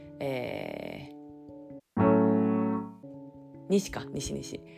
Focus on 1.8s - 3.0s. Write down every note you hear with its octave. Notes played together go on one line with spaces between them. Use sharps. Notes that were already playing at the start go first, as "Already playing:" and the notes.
A2 F#3 A3 C#4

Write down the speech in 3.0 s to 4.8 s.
西か、西西。